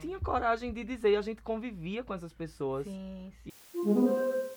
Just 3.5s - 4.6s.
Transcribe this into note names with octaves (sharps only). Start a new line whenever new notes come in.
F4
G#3
B3
C5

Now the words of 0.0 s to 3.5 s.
tinha coragem de dizer, e a gente convivia com essas pessoas Sim, sim.